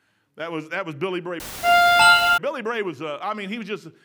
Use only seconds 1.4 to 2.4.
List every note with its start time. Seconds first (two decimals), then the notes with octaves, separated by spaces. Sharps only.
1.64 F5
1.99 A5 F6 F#7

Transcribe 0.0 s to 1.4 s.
That was, that was Billy Bray.